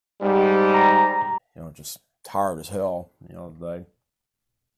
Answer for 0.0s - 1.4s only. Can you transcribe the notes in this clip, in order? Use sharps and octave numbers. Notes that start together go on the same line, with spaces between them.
G#2 G3
A#5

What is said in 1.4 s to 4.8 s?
know, just tired as hell, you know, today.